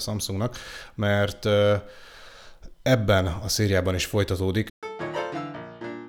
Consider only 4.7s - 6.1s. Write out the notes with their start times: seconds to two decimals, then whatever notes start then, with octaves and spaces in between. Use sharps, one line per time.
4.83 A4
4.99 D#2 A#2 C#5 D#5
5.14 F4 A4 C5 D5 A#5 B5
5.32 D3 E3 F5 E6
5.54 A#1
5.81 A#2 D4